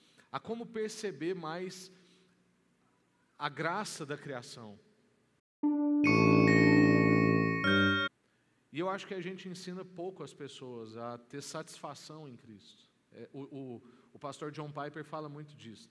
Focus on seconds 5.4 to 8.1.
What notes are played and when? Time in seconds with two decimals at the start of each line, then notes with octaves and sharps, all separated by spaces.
5.63 D4
6.04 A1 C#6 C#7 D#7
6.48 A#6
7.64 G2 C#5 F6 G6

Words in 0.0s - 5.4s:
a como perceber mais a graça da criação